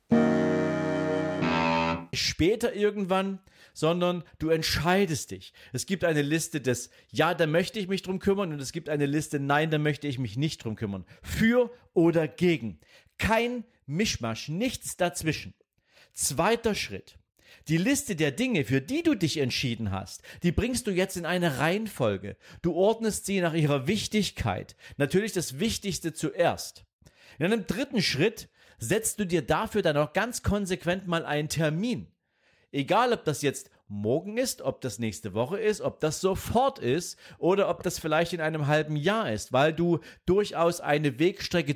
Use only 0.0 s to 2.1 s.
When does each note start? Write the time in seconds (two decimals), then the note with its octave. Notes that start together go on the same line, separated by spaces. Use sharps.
0.12 F#2 D#3 A#3
1.42 E2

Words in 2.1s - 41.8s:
ich später irgendwann, sondern du entscheidest dich. Es gibt eine Liste des Ja, da möchte ich mich drum kümmern und es gibt eine Liste Nein, da möchte ich mich nicht drum kümmern. Für oder gegen. Kein Mischmasch, nichts dazwischen. Zweiter Schritt. Die Liste der Dinge, für die du dich entschieden hast, die bringst du jetzt in eine Reihenfolge. Du ordnest sie nach ihrer Wichtigkeit. Natürlich das Wichtigste zuerst. In einem dritten Schritt setzt du dir dafür dann auch ganz konsequent mal einen Termin. Egal, ob das jetzt morgen ist, ob das nächste Woche ist, ob das sofort ist oder ob das vielleicht in einem halben Jahr ist, weil du durchaus eine Wegstrecke